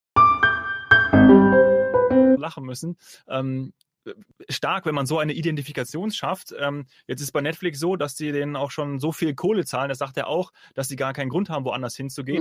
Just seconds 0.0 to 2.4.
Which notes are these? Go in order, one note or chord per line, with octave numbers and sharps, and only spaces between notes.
D6
G6
G6
G#1
G3
C5
B4
C4